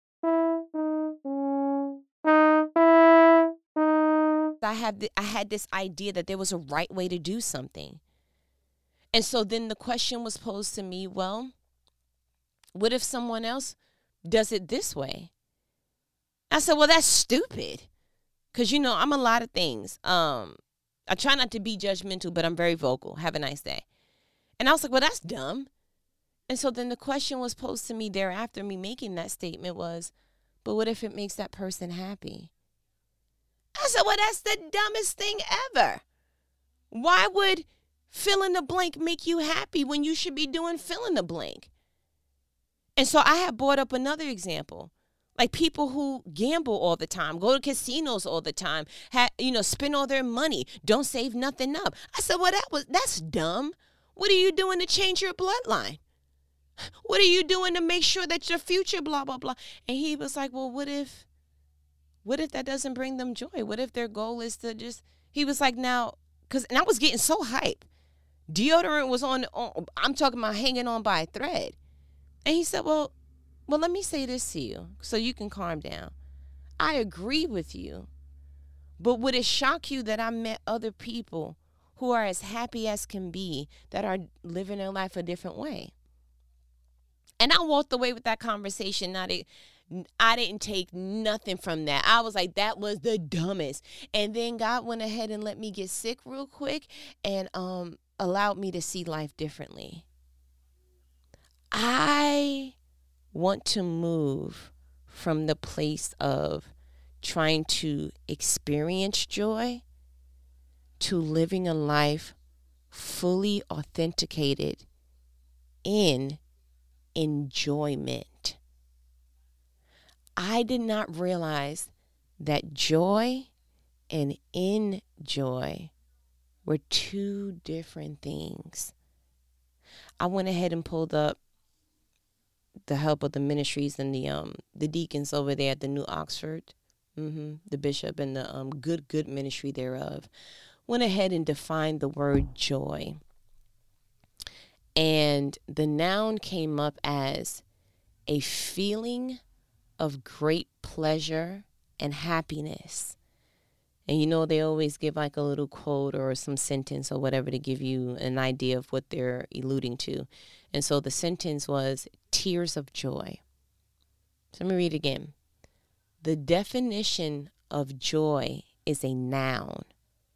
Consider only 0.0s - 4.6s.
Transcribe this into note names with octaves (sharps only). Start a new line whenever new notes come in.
E4
D#4
C#4
D#4
E4
D#4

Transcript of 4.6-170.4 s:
I have I had this idea that there was a right way to do something. And so then the question was posed to me, well, what if someone else does it this way. I said, well, that's stupid. Cause you know, I'm a lot of things. Um, I try not to be judgmental, but I'm very vocal. Have a nice day. And I was like, well, that's dumb. And so then the question was posed to me thereafter, me making that statement was, but what if it makes that person happy? I said, well, that's the dumbest thing ever. Why would fill in the blank make you happy when you should be doing fill in the blank? And so I have brought up another example. Like people who gamble all the time, go to casinos all the time, have, you know, spend all their money, don't save nothing up. I said, well, that was that's dumb. What are you doing to change your bloodline? What are you doing to make sure that your future, blah, blah, blah? And he was like, well, what if, what if that doesn't bring them joy? What if their goal is to just, he was like, now, because, and I was getting so hype. Deodorant was on, on, I'm talking about hanging on by a thread. And he said, Well, well, let me say this to you so you can calm down. I agree with you. But would it shock you that I met other people who are as happy as can be that are living their life a different way? And I walked away with that conversation. Not it, I didn't take nothing from that. I was like, that was the dumbest. And then God went ahead and let me get sick real quick and um allowed me to see life differently. I want to move from the place of trying to experience joy to living a life fully authenticated in enjoyment. I did not realize that joy and enjoy were two different things. I went ahead and pulled up the help of the ministries and the um the deacons over there at the New Oxford, mm-hmm, the bishop and the um good good ministry thereof, went ahead and defined the word joy. And the noun came up as a feeling of great pleasure and happiness. And you know, they always give like a little quote or some sentence or whatever to give you an idea of what they're alluding to. And so the sentence was tears of joy. So let me read again. The definition of joy is a noun,